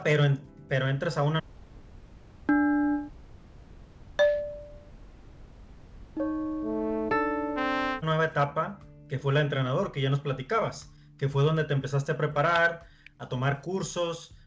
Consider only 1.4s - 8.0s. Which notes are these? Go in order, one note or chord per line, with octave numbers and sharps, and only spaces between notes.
D4
D5
D#4 C#5
A3
D4 A4
C4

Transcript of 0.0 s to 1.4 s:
pero, pero entras a una